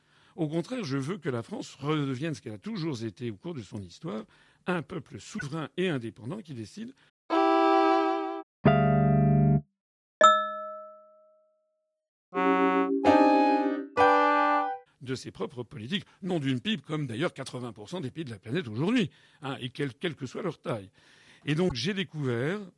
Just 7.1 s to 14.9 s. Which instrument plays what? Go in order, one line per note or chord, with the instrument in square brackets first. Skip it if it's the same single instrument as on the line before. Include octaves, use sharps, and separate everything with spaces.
[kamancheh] E4 G4
[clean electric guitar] D2 G3 G#4 E5 F5
[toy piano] D#5 E6
[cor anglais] F#3 [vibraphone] C#4 E4 G4
[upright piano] C4 D4 D#4 [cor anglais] G#5
[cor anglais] D4 [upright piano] B4 G5 [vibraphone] G#5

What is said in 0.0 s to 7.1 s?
Au contraire, je veux que la France redevienne ce qu'elle a toujours été au cours de son histoire, un peuple souverain et indépendant qui décide